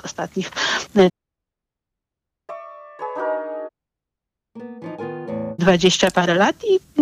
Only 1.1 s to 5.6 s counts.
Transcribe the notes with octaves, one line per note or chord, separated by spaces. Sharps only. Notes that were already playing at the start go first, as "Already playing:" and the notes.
D5 E5 C#6
G#4 B4 C#5
D4 D#4 F#4 A#4
A#3 B3
E3 F3 D#4
D#3 B3 F4 A#4 G#5
E2 A2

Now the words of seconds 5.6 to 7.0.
dwadzieścia parę lat i